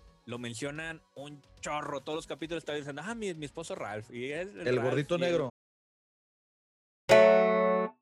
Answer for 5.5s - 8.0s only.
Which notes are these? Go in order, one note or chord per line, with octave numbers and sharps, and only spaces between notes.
F#3 A3